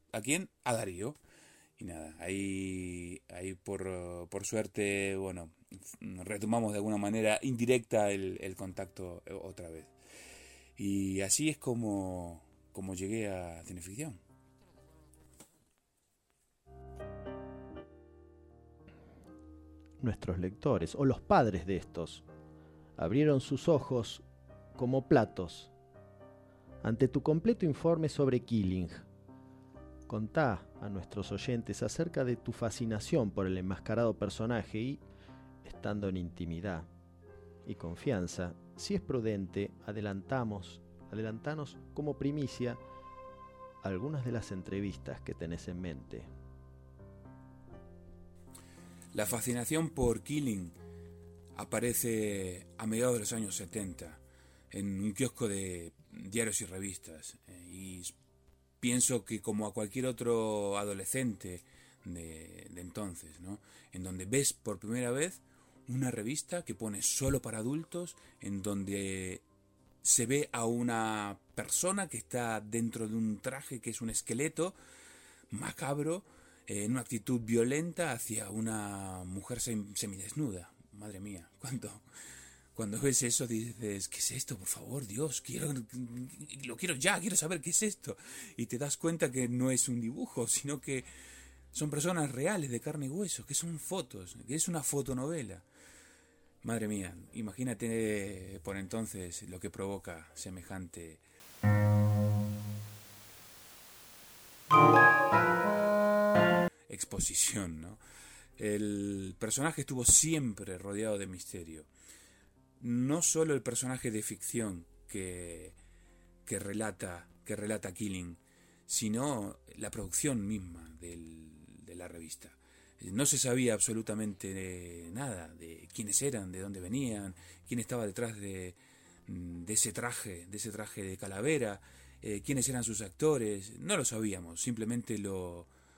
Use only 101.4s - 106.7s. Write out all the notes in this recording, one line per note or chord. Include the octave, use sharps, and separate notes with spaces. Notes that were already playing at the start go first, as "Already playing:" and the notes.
G#2
A#2 D3 D#3 C6 D#6 D7
C#5 G#5 G#6
F3 E4 A#4 B4
G#3
F3 A3 F5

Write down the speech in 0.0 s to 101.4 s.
¿A quién? A Darío. Y nada, ahí, ahí por, por suerte, bueno, retomamos de alguna manera indirecta el, contacto otra vez. Y así es como, como llegué a Cineficción. Nuestros lectores, o los padres de estos, abrieron sus ojos como platos ante tu completo informe sobre Killing. Contá a nuestros oyentes acerca de tu fascinación por el enmascarado personaje y estando en intimidad y confianza, si es prudente, adelantamos, adelantanos como primicia algunas de las entrevistas que tenés en mente. La fascinación por Killing aparece a mediados de los años 70 en un kiosco de diarios y revistas eh, y pienso que como a cualquier otro adolescente de, entonces, ¿no? en donde ves por primera vez una revista que pone solo para adultos, en donde se ve a una persona que está dentro de un traje que es un esqueleto macabro, en una actitud violenta hacia una mujer semidesnuda. Madre mía, cuando, cuando ves eso dices, ¿qué es esto? Por favor, Dios, quiero, lo quiero ya, quiero saber qué es esto. Y te das cuenta que no es un dibujo, sino que son personas reales de carne y hueso, que son fotos, que es una fotonovela. Madre mía, imagínate por entonces lo que provoca semejante